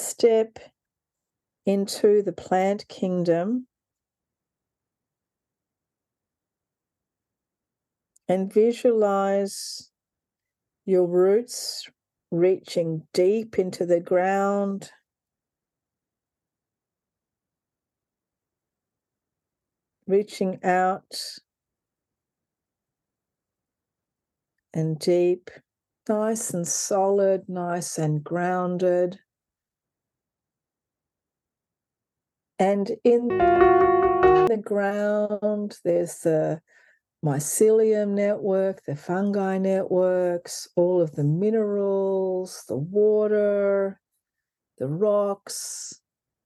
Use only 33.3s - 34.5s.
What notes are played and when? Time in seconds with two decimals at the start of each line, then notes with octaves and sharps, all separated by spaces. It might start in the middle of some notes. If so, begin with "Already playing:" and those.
Already playing: G#2 D#3 F#4
33.40 F4
33.56 F4
33.61 F#4
33.81 F#4
34.03 F#4
34.23 D#3 F#4